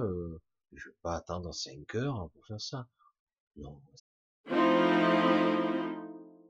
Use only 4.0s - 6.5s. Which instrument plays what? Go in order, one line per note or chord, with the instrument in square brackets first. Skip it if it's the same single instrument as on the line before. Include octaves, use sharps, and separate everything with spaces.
[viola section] F3 A3 C4 D#4 E4